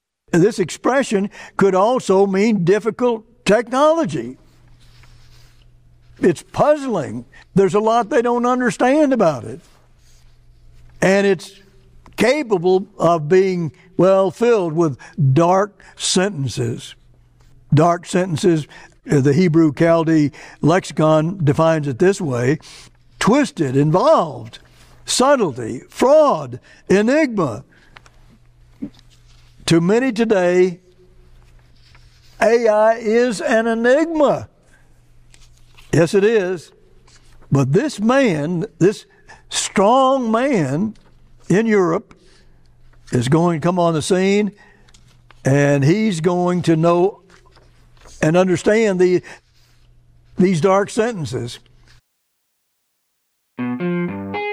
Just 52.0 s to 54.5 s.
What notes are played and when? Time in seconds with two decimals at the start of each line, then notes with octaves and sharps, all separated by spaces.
53.59 B2
53.80 F3
54.08 G2
54.34 G#4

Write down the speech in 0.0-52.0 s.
this expression could also mean difficult technology. It's puzzling. There's a lot they don't understand about it. And it's capable of being, well, filled with dark sentences. Dark sentences, uh, the Hebrew Chaldee lexicon defines it this way twisted, involved, subtlety, fraud, enigma. To many today, AI is an enigma. Yes, it is. But this man, this strong man in Europe, is going to come on the scene and he's going to know and understand the, these dark sentences